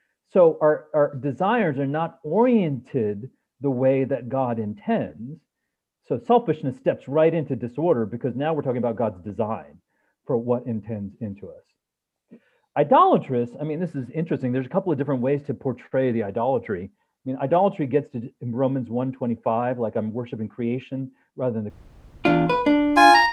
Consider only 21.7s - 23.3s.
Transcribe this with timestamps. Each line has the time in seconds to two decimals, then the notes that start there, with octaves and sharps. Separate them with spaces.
22.25 E2 D4 F4
22.49 B4
22.66 D4
22.97 F4 G#5
23.14 A#5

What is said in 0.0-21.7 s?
so our, our desires are not oriented the way that God intends. So selfishness steps right into disorder because now we're talking about God's design for what intends into us. Idolatrous, I mean, this is interesting. There's a couple of different ways to portray the idolatry. I mean, idolatry gets to in Romans 125, like I'm worshiping creation rather than the